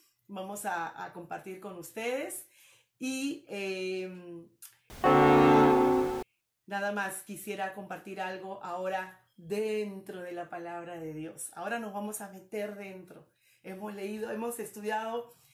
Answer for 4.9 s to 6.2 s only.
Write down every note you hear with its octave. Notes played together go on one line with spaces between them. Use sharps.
D3 A#3 C4 F#4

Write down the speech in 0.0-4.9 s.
vamos a, compartir con ustedes y em,